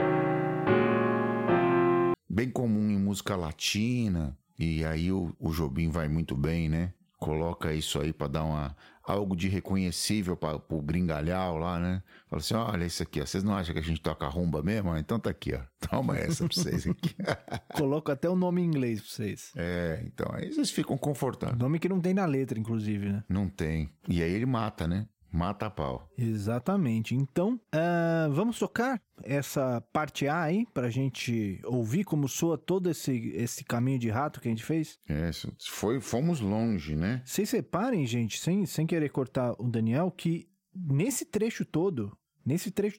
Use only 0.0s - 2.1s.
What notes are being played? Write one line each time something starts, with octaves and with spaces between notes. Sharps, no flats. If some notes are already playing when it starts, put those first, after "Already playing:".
Already playing: C3 D#3 F#3 C#4
A#2 G#3 C#4 F#4
C3 F3 C4 F4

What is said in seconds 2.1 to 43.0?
Bem comum em música latina, e aí o, o Jobim vai muito bem, né? Coloca isso aí para dar uma, algo de reconhecível para o gringalhal lá, né? Fala assim: olha isso aqui, ó. vocês não acham que a gente toca rumba mesmo? Então tá aqui, ó. Toma essa pra vocês aqui. Coloca até o nome em inglês pra vocês. É, então aí vocês ficam confortáveis. Nome que não tem na letra, inclusive, né? Não tem. E aí ele mata, né? Mata a pau. Exatamente. Então, uh, vamos tocar essa parte A aí, pra gente ouvir como soa todo esse, esse caminho de rato que a gente fez? É, foi, fomos longe, né? Vocês reparem, gente, sem, sem querer cortar o Daniel, que nesse trecho todo, nesse trecho